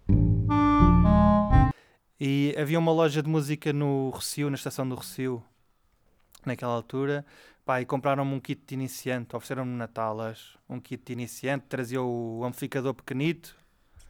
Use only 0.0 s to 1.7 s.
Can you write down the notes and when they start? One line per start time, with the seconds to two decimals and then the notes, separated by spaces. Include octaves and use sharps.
0.09 A1 G2
0.50 D4
0.80 D#1 F3
1.04 G#3
1.50 D#1 G#1 D3 C4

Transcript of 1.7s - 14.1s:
E havia uma loja de música no Recio, na estação do Recio, naquela altura. Pá, e compraram-me um kit de iniciante, ofereceram-me no Natal acho, um kit de iniciante, trazia o amplificador pequenito